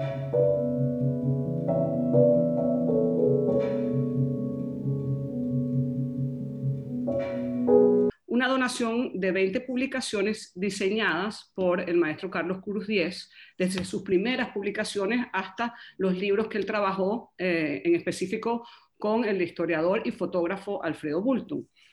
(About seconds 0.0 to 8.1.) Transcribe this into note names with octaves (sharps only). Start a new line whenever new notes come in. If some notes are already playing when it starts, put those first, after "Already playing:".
Already playing: C#3 C#5 E5
C#3
C#3 B4 D5
B3
C#3
C#3
C#3
E3
E3 C#5 E5
B3
C#3 B4 D5
E3
B3 C#5 E5
E3
A4 C#5
E3
G#4 B4
C#3
G#3 A4 C#5
B3
C#3
C#3
G#3
G#3
C#3
C#3
B3
C#3
C#3
C#3
C#3
G#3
C#3
B3
B2 C#5 E5
B3
B3
G#4 B4
F#3